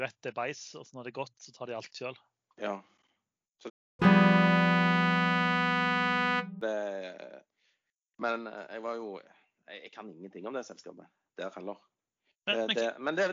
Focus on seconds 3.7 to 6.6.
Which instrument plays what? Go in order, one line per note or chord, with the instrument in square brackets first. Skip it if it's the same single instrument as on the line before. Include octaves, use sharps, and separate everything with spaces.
[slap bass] F3 [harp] G3 G#4 [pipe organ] B3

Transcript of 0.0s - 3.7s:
vet det er beis, og så når det er godt, så tar de alt sjøl. Ja. Så